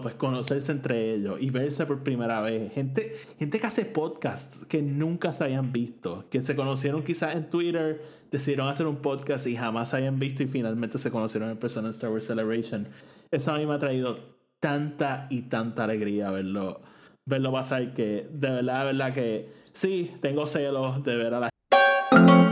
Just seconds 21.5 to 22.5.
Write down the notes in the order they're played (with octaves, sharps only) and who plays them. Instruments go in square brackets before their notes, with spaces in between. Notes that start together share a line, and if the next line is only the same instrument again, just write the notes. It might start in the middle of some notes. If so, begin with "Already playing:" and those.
[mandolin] C#5 G5
[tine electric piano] F3 A3 C4 [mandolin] D#6 F6
[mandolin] C#4